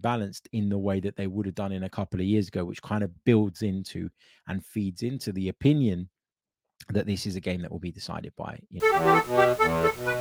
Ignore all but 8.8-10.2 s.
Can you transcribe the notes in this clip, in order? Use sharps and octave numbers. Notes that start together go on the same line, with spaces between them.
A4
E2 G4
G4
A4
B2
G4
E2 A4
A4
B2
B4